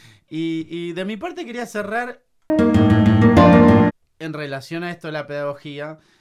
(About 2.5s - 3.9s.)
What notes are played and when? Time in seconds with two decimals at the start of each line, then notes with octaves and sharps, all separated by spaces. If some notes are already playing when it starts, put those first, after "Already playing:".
Already playing: D#4
2.59 A#3
2.74 A2
2.90 A2
3.06 A2
3.21 A#3
3.37 F3 D4 F4
3.53 A#3
3.68 A2